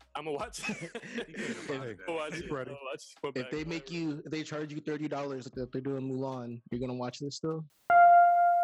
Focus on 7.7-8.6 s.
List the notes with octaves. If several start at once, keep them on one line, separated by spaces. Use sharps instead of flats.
F5